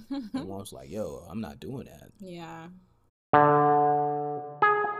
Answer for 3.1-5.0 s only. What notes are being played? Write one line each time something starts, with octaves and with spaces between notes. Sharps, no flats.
D3
G#4